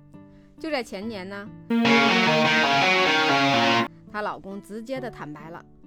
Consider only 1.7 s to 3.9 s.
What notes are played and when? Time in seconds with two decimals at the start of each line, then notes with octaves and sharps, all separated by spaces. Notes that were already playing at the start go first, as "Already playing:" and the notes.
Already playing: A#3
1.86 C#3
2.09 F#3
2.27 D#3
2.45 D#3
2.63 C#3
2.81 F#3 C#4
3.06 D#3
3.29 C#3
3.53 A#2